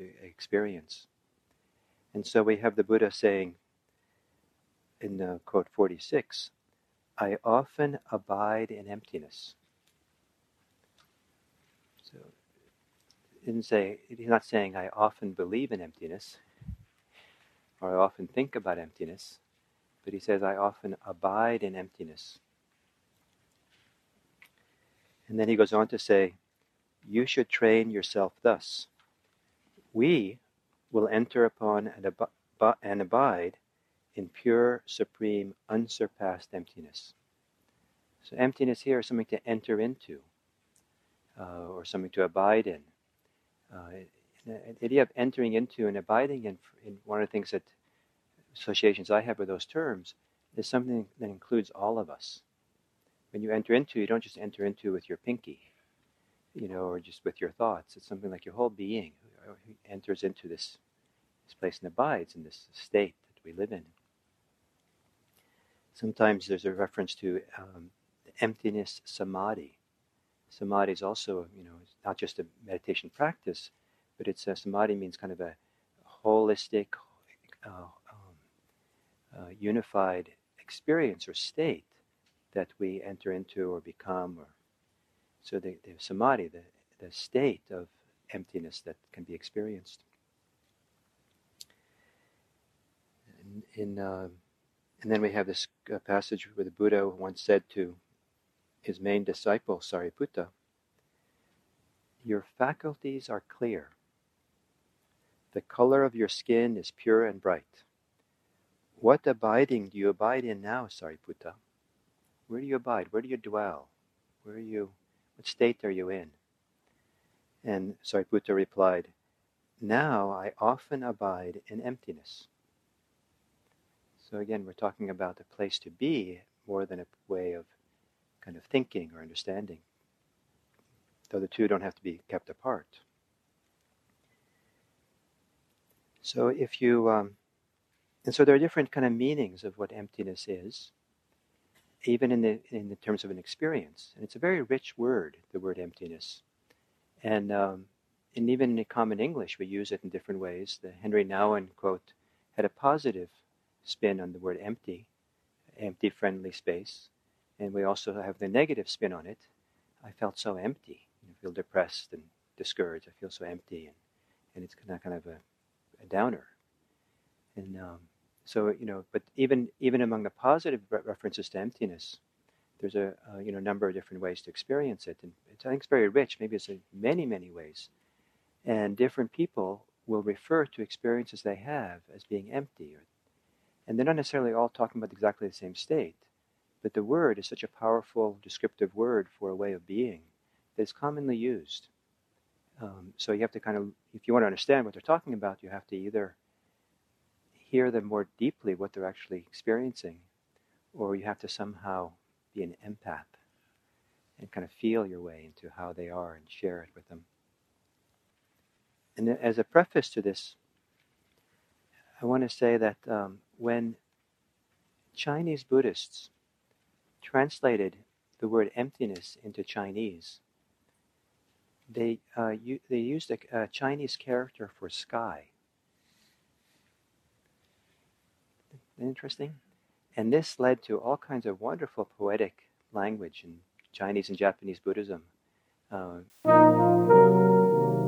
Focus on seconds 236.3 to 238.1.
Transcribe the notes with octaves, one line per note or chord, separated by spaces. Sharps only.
A#2 F3 A#3 D#4
F4
C3 F#3 A#3 A#4
A#4
C3 D#3 F#3 A#3